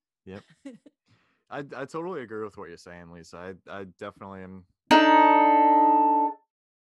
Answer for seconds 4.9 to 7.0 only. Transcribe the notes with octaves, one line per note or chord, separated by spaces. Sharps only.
D4 D#4 A4